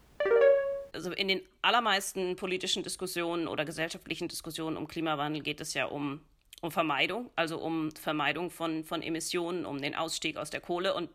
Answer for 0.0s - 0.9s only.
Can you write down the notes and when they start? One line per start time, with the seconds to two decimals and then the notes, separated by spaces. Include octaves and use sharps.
0.20 D5
0.25 G4
0.31 A#4
0.36 D5
0.41 C#5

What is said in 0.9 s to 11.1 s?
Also in den allermeisten politischen Diskussionen oder gesellschaftlichen Diskussionen um Klimawandel geht es ja um, um Vermeidung, also um Vermeidung von, von Emissionen, um den Ausstieg aus der Kohle und